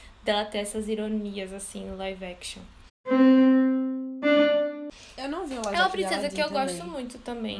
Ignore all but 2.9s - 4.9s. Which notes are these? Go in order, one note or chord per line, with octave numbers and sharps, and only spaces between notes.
C4
D4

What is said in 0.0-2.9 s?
dela ter essas ironias, assim, no live action.